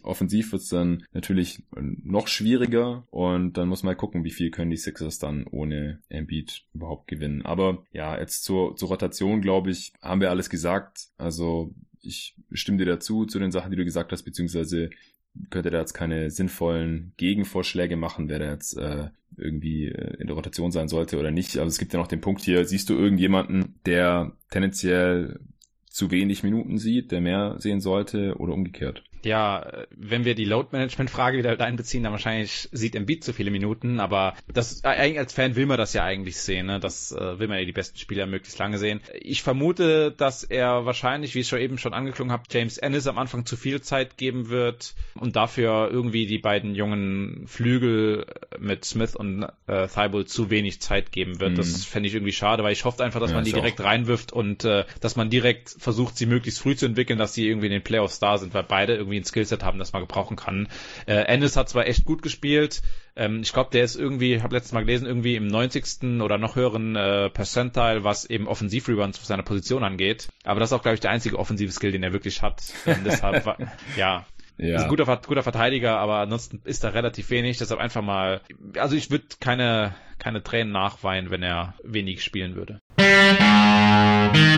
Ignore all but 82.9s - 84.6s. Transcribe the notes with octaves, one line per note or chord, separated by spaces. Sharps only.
G3
G#2
D#3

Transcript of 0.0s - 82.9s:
Offensiv wird's dann natürlich noch schwieriger und dann muss man halt gucken, wie viel können die Sixers dann ohne Embiid überhaupt gewinnen. Aber ja, jetzt zur, zur Rotation, glaube ich, haben wir alles gesagt. Also ich stimme dir dazu, zu den Sachen, die du gesagt hast, beziehungsweise könnte da jetzt keine sinnvollen Gegenvorschläge machen, wer da jetzt äh, irgendwie äh, in der Rotation sein sollte oder nicht. Aber es gibt ja noch den Punkt hier, siehst du irgendjemanden, der tendenziell zu wenig Minuten sieht, der mehr sehen sollte oder umgekehrt? Ja, wenn wir die Load-Management-Frage wieder mit einbeziehen, dann wahrscheinlich sieht Embiid zu viele Minuten, aber das eigentlich als Fan will man das ja eigentlich sehen, ne? Das äh, will man ja die besten Spieler möglichst lange sehen. Ich vermute, dass er wahrscheinlich, wie ich schon eben schon angeklungen habe, James Ennis am Anfang zu viel Zeit geben wird und dafür irgendwie die beiden jungen Flügel mit Smith und äh, Thibault zu wenig Zeit geben wird. Mhm. Das fände ich irgendwie schade, weil ich hoffe einfach, dass ja, man die direkt auch. reinwirft und äh, dass man direkt versucht, sie möglichst früh zu entwickeln, dass sie irgendwie in den Playoffs da sind, weil beide irgendwie irgendwie ein Skillset haben, das man gebrauchen kann. Äh, Ennis hat zwar echt gut gespielt, ähm, ich glaube, der ist irgendwie, ich habe letztes Mal gelesen, irgendwie im 90. oder noch höheren äh, Percentile, was eben Offensivrebounds auf seiner Position angeht. Aber das ist auch, glaube ich, der einzige offensive Skill, den er wirklich hat. Und deshalb, war, ja, ja. Ist ein guter, guter Verteidiger, aber ansonsten ist da relativ wenig. Deshalb einfach mal, also ich würde keine, keine Tränen nachweinen, wenn er wenig spielen würde.